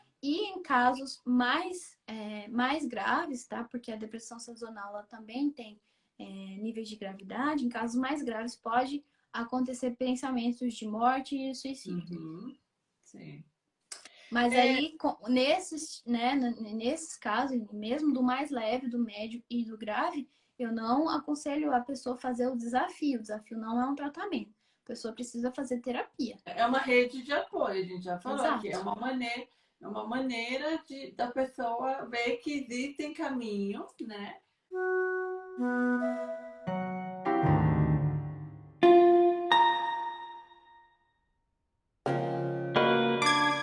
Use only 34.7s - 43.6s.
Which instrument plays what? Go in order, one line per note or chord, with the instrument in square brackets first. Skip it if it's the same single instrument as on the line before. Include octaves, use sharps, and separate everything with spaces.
[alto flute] F#4
B3
E5
[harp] F#3 F#5 C#7
C4 E4 F#4 G4 F5 G5
D2 G#2 D3 D#3
[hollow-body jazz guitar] F4
A#5
[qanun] C#3 F3 G#3 [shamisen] A#3 C4
[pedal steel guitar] A#3 B4 [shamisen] F#4 A#4 D#5
[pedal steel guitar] D4 [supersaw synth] D6 G#6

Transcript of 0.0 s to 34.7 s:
E em casos mais, é, mais graves, tá? Porque a depressão sazonal ela também tem é, níveis de gravidade. Em casos mais graves pode acontecer pensamentos de morte e suicídio. Uhum. Sim. Mas é... aí, nesses, né, nesses casos, mesmo do mais leve, do médio e do grave, eu não aconselho a pessoa fazer o desafio. O desafio não é um tratamento. A pessoa precisa fazer terapia. É uma rede de apoio, a gente já falou Exato. aqui. É uma maneira, é uma maneira de, da pessoa ver que existem caminhos, né?